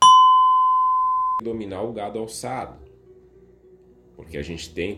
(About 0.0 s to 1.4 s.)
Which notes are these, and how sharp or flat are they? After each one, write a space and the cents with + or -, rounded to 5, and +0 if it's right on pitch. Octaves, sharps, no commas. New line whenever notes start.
C6 -40